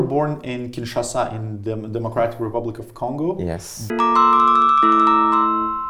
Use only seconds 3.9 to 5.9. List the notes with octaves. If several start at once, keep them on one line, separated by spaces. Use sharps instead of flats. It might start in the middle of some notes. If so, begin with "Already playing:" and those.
Already playing: A#3 F4 A4
A#5 D6
C6 E6
D6
E6
D6
E6
D6
E6
D6
A3 E4 A4 E6
D6
E6
A#5 D6
C6 E6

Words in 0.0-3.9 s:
born in Kinshasa in the Democratic Republic of Congo, Yes.